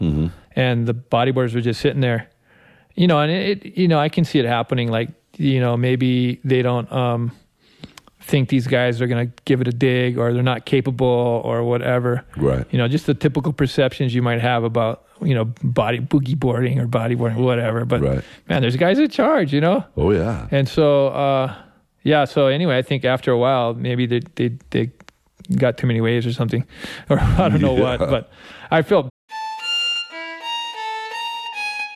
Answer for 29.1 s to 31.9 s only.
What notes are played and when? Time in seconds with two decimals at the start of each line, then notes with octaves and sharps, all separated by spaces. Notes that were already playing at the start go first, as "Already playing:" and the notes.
29.31 A5
29.61 F6
30.11 E4
30.42 A#5
30.76 A4
31.13 A#5
31.54 G#5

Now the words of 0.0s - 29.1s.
Mm-hmm. and the bodyboards were just sitting there, you know. And it, you know, I can see it happening. Like, you know, maybe they don't um, think these guys are going to give it a dig, or they're not capable, or whatever. Right. You know, just the typical perceptions you might have about you know body boogie boarding or bodyboarding, whatever. But Right. man, there's guys in charge, you know. Oh yeah. And so, uh, yeah. So anyway, I think after a while, maybe they they they got too many waves or something, or I don't know what. But I felt